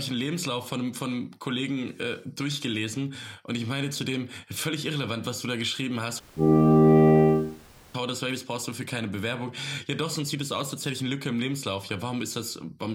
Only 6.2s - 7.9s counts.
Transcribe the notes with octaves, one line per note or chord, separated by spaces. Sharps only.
D#2 G4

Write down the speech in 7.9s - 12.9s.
hau das Babys brauchst du für keine Bewerbung. Ja doch, sonst sieht es aus, als hätte ich eine Lücke im Lebenslauf. Ja, warum ist das, warum